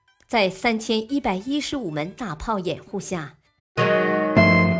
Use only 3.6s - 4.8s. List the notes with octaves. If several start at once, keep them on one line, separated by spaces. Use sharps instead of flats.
D#3 F#3 G#3 F#4
G2 F3 A3 E5 C6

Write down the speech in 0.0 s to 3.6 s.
在三千一百一十五门大炮掩护下，